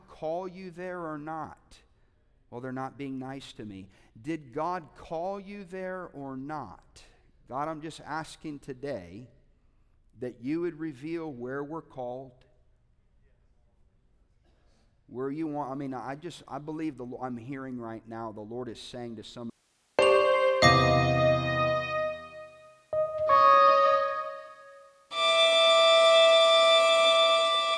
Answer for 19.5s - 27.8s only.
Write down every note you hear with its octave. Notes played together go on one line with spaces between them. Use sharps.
G4 C5 D5 C#6 F7
E2 C3 D#5 F5 D6 A#6
D#5
C#5 D#5 C#6
E5 D6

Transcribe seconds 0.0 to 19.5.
call you there or not? Well, they're not being nice to me. Did God call you there or not? God, I'm just asking today that you would reveal where we're called, where you want. I mean, I just, I believe the, I'm hearing right now the Lord is saying to some